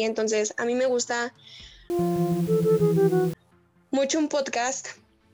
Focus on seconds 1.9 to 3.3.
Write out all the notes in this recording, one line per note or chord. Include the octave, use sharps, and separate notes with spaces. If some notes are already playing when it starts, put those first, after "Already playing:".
Already playing: F4
F3
E3
F3
E3 A4
D#3 A4
E3 G#4
F3 G4
F#4